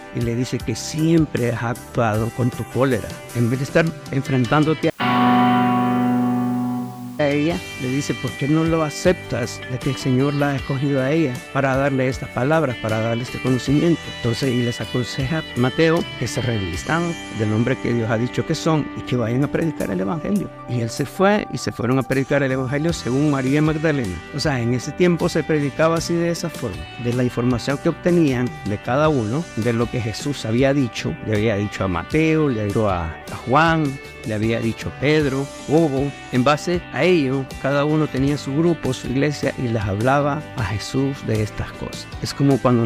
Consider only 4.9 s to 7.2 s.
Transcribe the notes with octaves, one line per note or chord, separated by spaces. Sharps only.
B2 G3 B3 C#4